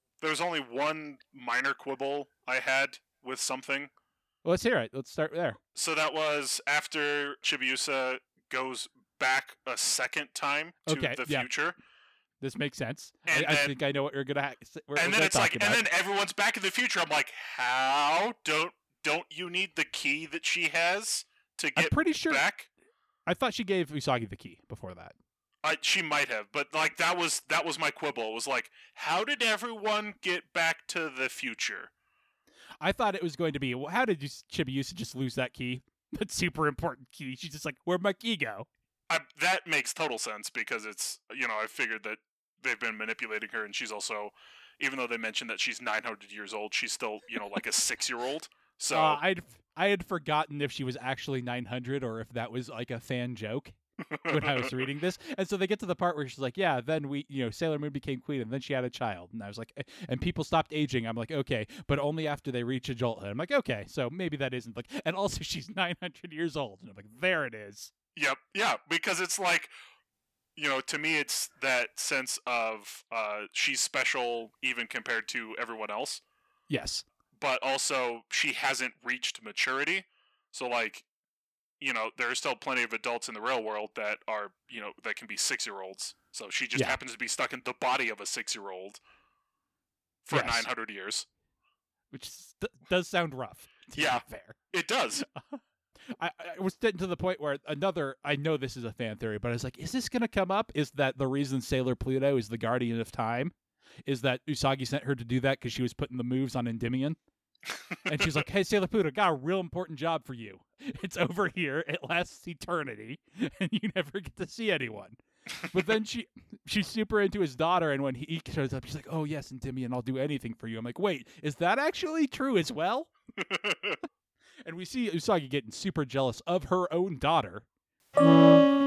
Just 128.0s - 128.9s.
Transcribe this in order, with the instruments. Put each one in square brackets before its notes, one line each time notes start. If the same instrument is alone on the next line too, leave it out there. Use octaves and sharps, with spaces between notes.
[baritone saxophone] E3 [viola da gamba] C#4 [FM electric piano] D5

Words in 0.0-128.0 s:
There's only one minor quibble I had with something. Well, let's hear it. Let's start there. So that was after Chibiusa goes back a second time to Okay, the yeah. future. This makes sense. And I, I think I know what you're gonna. Ha- and we're then gonna it's like, talk and about. then everyone's back in the future. I'm like, how don't don't you need the key that she has to get? I'm pretty sure. back? I thought she gave Usagi the key before that. I, she might have, but like that was that was my quibble. It was like, how did everyone get back to the future? I thought it was going to be. Well, how did you, Chibiusa just lose that key? That super important key. She's just like, where'd my key go? I, that makes total sense because it's you know I figured that they've been manipulating her, and she's also, even though they mentioned that she's 900 years old, she's still you know like a six year old. So Uh, I'd I had forgotten if she was actually 900 or if that was like a fan joke when I was reading this. And so they get to the part where she's like, "Yeah, then we, you know, Sailor Moon became queen, and then she had a child." And I was like, eh, "And people stopped aging." I'm like, "Okay," but only after they reach adulthood. I'm like, "Okay, so maybe that isn't like." And also, she's 900 years old, and I'm like, "There it is." Yep, yeah, because it's like, you know, to me, it's that sense of uh, she's special even compared to everyone else, Yes. but also she hasn't reached maturity. So, like, you know, there are still plenty of adults in the real world that are, you know, that can be six year olds. So she just Yeah. happens to be stuck in the body of a six year old for Yes. 900 years. Which d- does sound rough. Yeah. fair. It does. I, I was getting to the point where another. I know this is a fan theory, but I was like, is this going to come up? Is that the reason Sailor Pluto is the guardian of time? Is that Usagi sent her to do that because she was putting the moves on Endymion? And she's like, "Hey, Sailor Pluto, got a real important job for you. It's over here. It lasts eternity, and you never get to see anyone." But then she she's super into his daughter, and when he shows up, she's like, "Oh yes, Endymion, I'll do anything for you." I'm like, "Wait, is that actually true as well?" and we see Usagi getting super jealous of her own daughter.